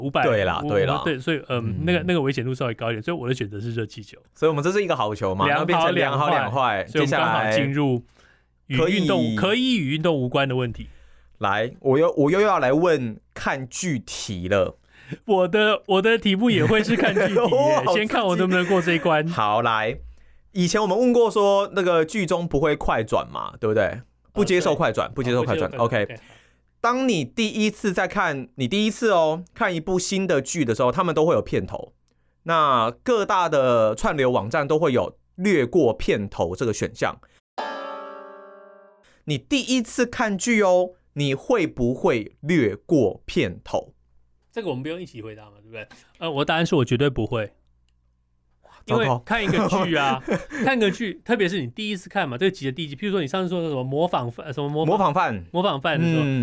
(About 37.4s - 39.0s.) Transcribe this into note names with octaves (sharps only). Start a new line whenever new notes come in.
G3 G#3 C#4 A4